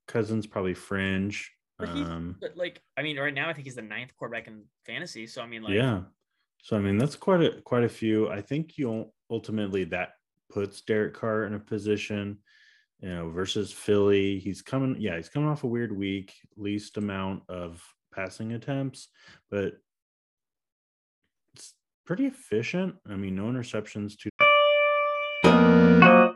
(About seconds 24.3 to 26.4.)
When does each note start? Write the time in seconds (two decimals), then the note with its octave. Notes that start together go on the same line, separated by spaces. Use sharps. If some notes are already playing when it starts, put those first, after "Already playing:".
24.41 D5
25.44 F2 A#3 B3 A#4 D#5
26.02 F3 F#3 A#3 F#4 D#5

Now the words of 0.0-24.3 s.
Cousins probably fringe. But, um, but like I mean, right now I think he's the ninth quarterback in fantasy. So I mean, like yeah. So I mean that's quite a quite a few. I think you ultimately that puts Derek Carr in a position, you know, versus Philly. He's coming, yeah, he's coming off a weird week, least amount of passing attempts, but pretty efficient. I mean, no interceptions, two